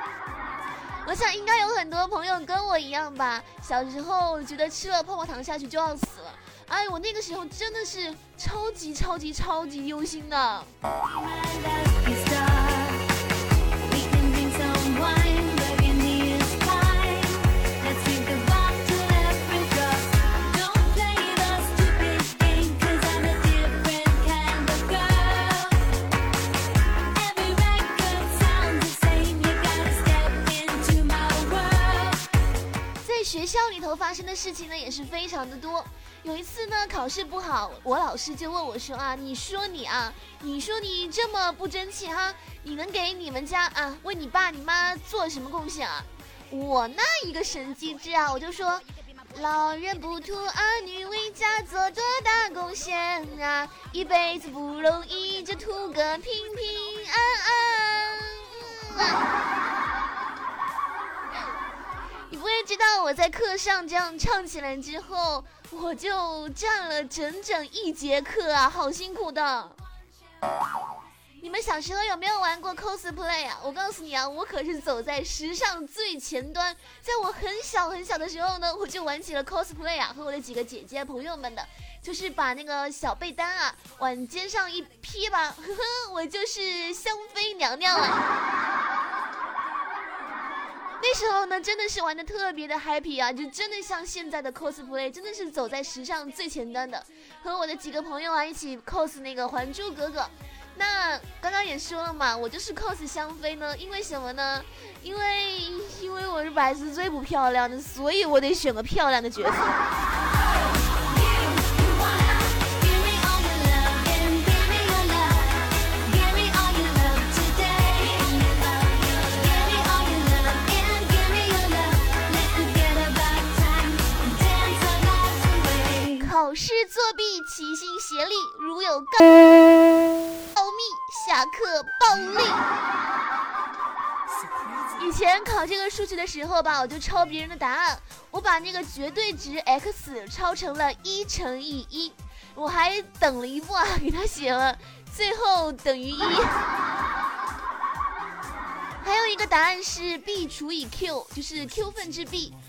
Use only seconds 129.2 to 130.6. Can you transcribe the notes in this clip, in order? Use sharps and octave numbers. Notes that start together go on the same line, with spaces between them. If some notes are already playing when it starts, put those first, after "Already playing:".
Already playing: E4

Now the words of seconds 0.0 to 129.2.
我想应该有很多朋友跟我一样吧，小时候觉得吃了泡泡糖下去就要死了，哎，我那个时候真的是超级超级超级忧心的。发生的事情呢也是非常的多。有一次呢考试不好，我老师就问我说啊，你说你啊，你说你这么不争气哈，你能给你们家啊为你爸你妈做什么贡献啊？我那一个神机智啊，我就说，老人不图儿女为家做多大贡献啊，一辈子不容易，就图个平平安安。你不会知道我在课上这样唱起来之后，我就站了整整一节课啊，好辛苦的。你们小时候有没有玩过 cosplay 啊？我告诉你啊，我可是走在时尚最前端。在我很小很小的时候呢，我就玩起了 cosplay 啊，和我的几个姐姐朋友们的，就是把那个小被单啊往肩上一披吧，呵呵，我就是香妃娘娘了。那时候呢，真的是玩的特别的 happy 啊，就真的像现在的 cosplay，真的是走在时尚最前端的，和我的几个朋友啊一起 cos 那个《还珠格格》。那刚刚也说了嘛，我就是 cos 香妃呢，因为什么呢？因为因为我是百思最不漂亮的，所以我得选个漂亮的角色。是作弊，齐心协力，如有告